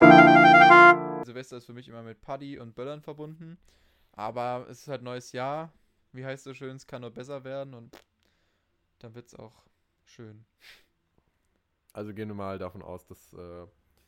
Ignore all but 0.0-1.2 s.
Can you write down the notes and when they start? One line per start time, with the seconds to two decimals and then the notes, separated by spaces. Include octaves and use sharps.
0.01 D3 F3 A#3 E4 F5
0.10 G5
0.18 F5
0.26 G5
0.35 F5
0.44 G5
0.53 F5
0.60 G5
0.70 F4 F5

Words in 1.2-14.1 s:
Silvester ist für mich immer mit Paddy und Böllern verbunden. Aber es ist halt neues Jahr, wie heißt es so schön, es kann nur besser werden und dann wird es auch schön. Also gehen wir mal davon aus, dass äh,